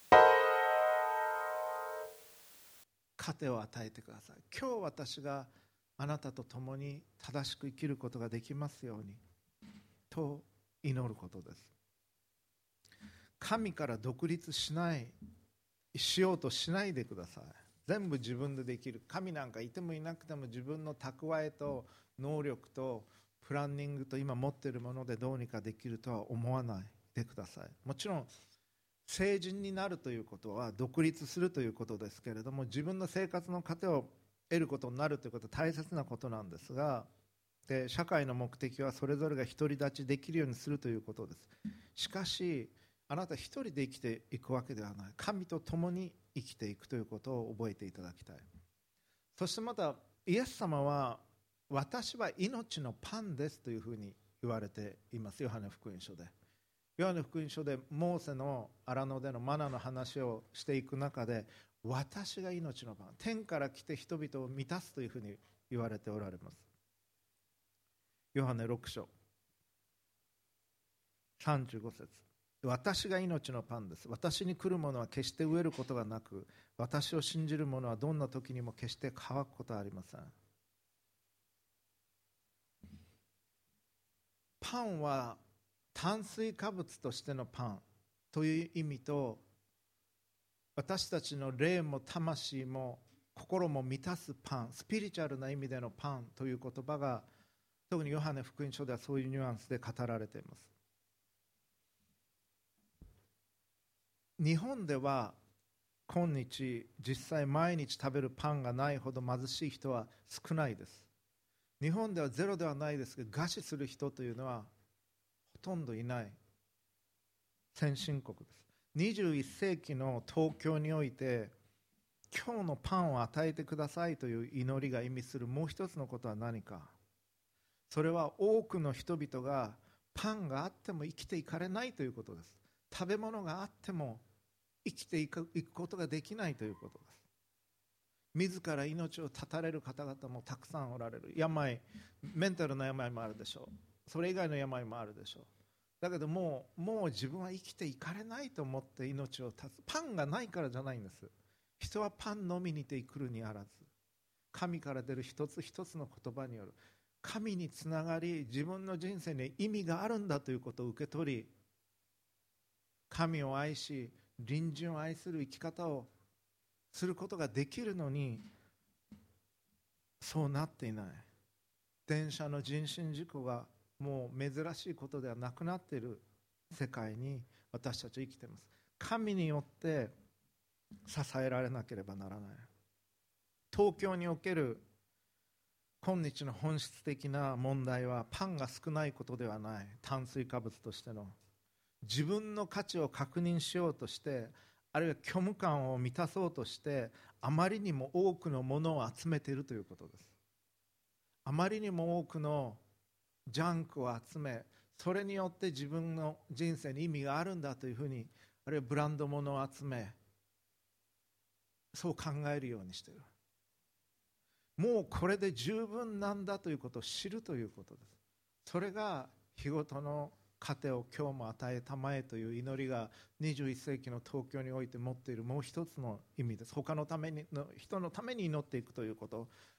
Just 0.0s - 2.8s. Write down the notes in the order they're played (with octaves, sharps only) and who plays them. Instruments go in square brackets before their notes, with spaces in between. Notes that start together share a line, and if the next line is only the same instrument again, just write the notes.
[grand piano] A4 A#4 C5 D#5 F#5 B5